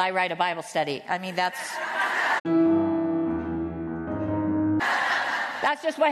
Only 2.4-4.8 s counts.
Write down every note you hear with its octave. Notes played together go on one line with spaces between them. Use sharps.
E3 E4
G2
E3
E3
E2
E3
E3
E2
G#2 D#4
G#2
G#2